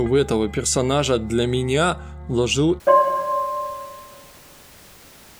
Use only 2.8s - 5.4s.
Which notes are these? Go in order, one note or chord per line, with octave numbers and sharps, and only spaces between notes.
C#5 D5 C6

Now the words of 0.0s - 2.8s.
в этого персонажа для меня вложил